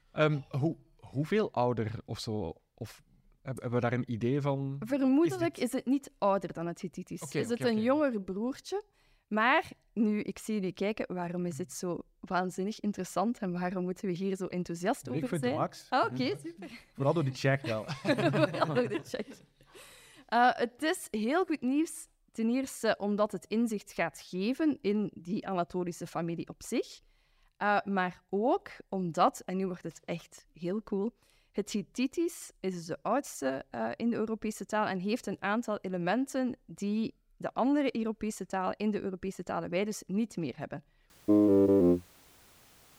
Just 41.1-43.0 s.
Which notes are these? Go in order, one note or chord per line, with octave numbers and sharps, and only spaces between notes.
G#2
G2
G2
F2